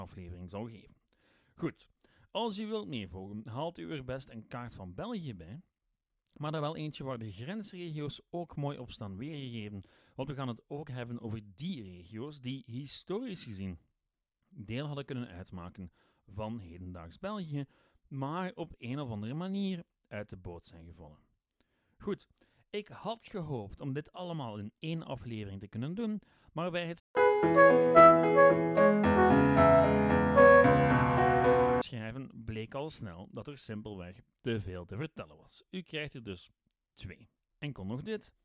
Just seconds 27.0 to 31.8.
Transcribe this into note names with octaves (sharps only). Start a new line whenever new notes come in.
G#4 B4
E3
C#5
B3
E3 E5
G#4
C#5
E3
G#3 C#5
E2
F#4
C#3
E2 E5
G#3
E2
B3 C#5
C#2
B2
F#4
B3